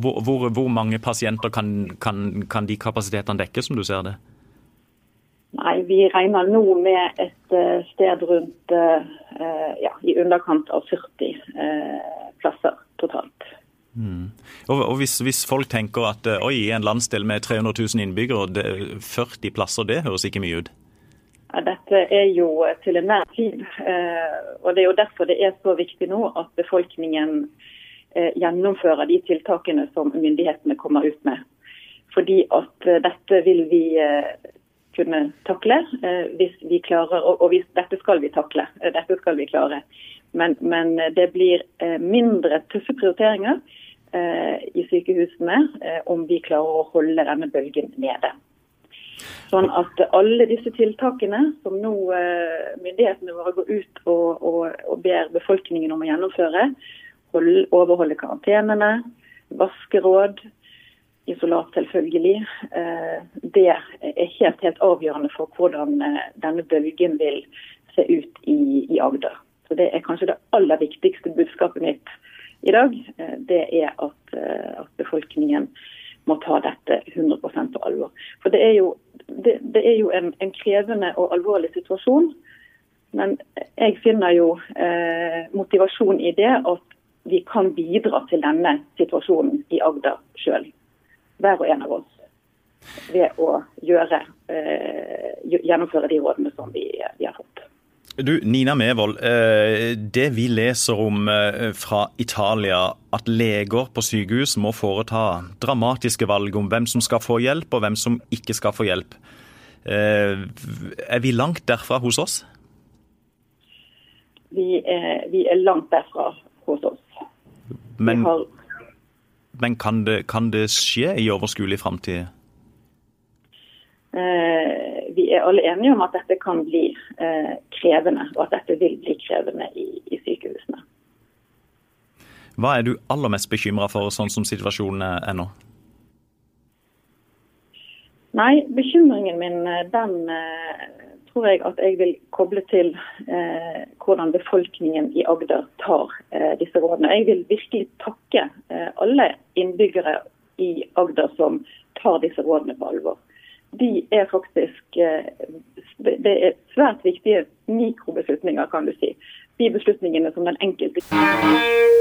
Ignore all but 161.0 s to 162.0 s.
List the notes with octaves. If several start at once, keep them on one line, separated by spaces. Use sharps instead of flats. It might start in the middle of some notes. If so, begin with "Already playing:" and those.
G2
G3
A2
G2
A#3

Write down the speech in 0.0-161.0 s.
hvor, hvor, hvor, mange pasienter kan, kan, kan, de kapasitetene dekke, som du ser det? Nei, Vi regner nå med et uh, sted rundt uh, ja, i underkant av 40 uh, plasser totalt. Mm. Og, og hvis, hvis, folk tenker at oi, i en landsdel med 300 000 innbyggere, det, 40 plasser, det høres ikke mye ut? Ja, dette er jo til enhver tid. og Det er jo derfor det er så viktig nå at befolkningen Eh, gjennomføre de tiltakene som myndighetene kommer ut med. Fordi at eh, dette vil vi eh, kunne takle hvis vi klarer, og hvis, dette skal vi takle. Dette skal vi klare. Men, men det blir mindre tøffe prioriteringer i sykehusene om vi klarer å holde denne bølgen nede. Sånn at alle disse tiltakene som nå myndighetene våre går ut og, og, og ber befolkningen om å gjennomføre, overholde karantenene, vaskeråd, isolat selvfølgelig. Eh, det er helt, helt avgjørende for hvordan eh, denne bølgen vil se ut i, i Agder. Så Det er kanskje det aller viktigste budskapet mitt i dag. Eh, det er at, at befolkningen må ta dette 100 på alvor. For Det er jo, det, det er jo en, en, krevende og alvorlig situasjon. Men jeg finner jo eh, motivasjon i det at vi kan bidra til denne situasjonen i Agder sjøl. Hver og en av oss. Ved å gjøre, eh, gjennomføre de rådene som vi, vi har fått. Du, Nina Mevold, eh, det vi leser om eh, fra Italia, at leger på sykehus må foreta dramatiske valg om hvem som skal få hjelp og hvem som ikke skal få hjelp. Er vi langt derfra hos oss? Vi er, vi er langt derfra hos oss. Men, har... men kan, det, kan, det, skje i overskuelig framtid? Eh, vi er alle enige om at dette kan bli eh, krevende, og at dette vil bli krevende i, i sykehusene. Hva er du aller mest bekymra for, sånn som situasjonen er nå? Nei, bekymringen min eh, den eh, tror jeg at jeg vil koble til eh, hvordan befolkningen i Agder tar eh, disse rådene. Jeg vil virkelig takke eh, alle innbyggere i Agder som tar disse rådene på alvor. De er faktisk eh, Det er svært viktige mikrobeslutninger, kan du si. De beslutningene som den enkelte